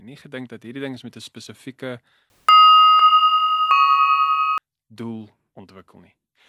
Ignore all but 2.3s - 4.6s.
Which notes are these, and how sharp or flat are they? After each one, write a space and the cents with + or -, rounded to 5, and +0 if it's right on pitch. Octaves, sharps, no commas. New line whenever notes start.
D#6 +20
D#6 +5
C#6 +10